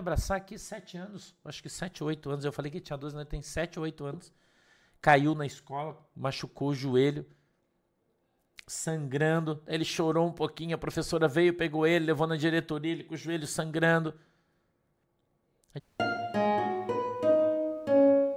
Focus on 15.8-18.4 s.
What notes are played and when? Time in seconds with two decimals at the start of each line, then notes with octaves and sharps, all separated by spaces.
16.00 F5
16.34 G#3
16.58 F#4
16.89 B4
17.23 D#4
17.87 C#4